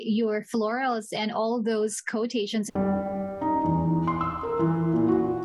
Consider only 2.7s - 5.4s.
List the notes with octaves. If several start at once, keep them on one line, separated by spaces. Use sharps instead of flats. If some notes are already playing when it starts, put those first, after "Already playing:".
G3
D#4
E2
C6
E6
A#4
E3
A#2
F#4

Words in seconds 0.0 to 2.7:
your florals and all those quotations